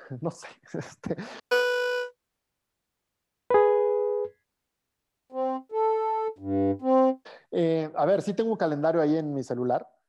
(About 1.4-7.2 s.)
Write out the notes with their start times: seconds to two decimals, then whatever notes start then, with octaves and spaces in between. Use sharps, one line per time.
1.51 B4
3.50 G#4 B4
5.32 C4
5.72 A4
6.39 G2
6.82 C4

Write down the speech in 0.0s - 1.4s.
no sé. Este,